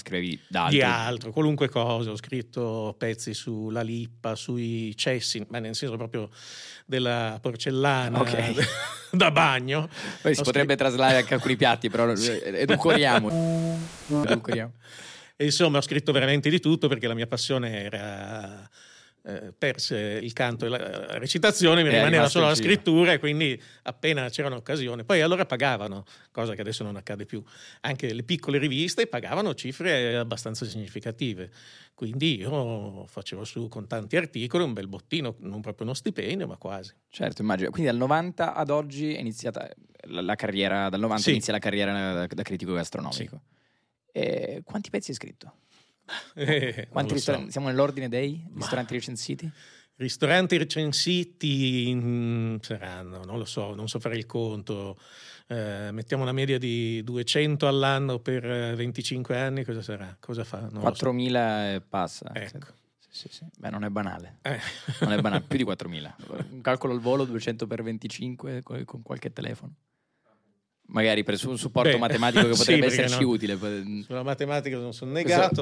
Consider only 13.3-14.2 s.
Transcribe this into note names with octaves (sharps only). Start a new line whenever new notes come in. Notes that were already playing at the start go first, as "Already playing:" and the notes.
Already playing: E3
D3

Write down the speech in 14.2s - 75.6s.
edulcoriamo. E insomma ho scritto veramente di tutto perché la mia passione era perse il canto e la recitazione, mi rimaneva solo la scrittura e quindi appena c'era un'occasione. Poi allora pagavano, cosa che adesso non accade più. Anche le piccole riviste pagavano cifre abbastanza significative. Quindi io facevo su con tanti articoli un bel bottino, non proprio uno stipendio, ma quasi. Certo, immagino. Quindi dal 90 ad oggi è iniziata la, carriera, dal 90 Sì. inizia la carriera da, critico gastronomico. E quanti pezzi hai scritto? Eh, so. Siamo nell'ordine dei ristoranti recensiti? Ristoranti recensiti mm, saranno, non lo so, non so fare il conto. Eh, mettiamo una media di 200 all'anno per eh, 25 anni, cosa sarà? Cosa fa? Non lo so. 4.000 e passa. Ecco. Sì, sì. Beh, non è banale. Eh. Non è banale, più di 4.000. Un calcolo al volo 200 per 25 co- con qualche telefono. Magari per un supporto Beh, matematico che sì, potrebbe perché esserci no. utile. Sulla matematica non sono Questo, negato.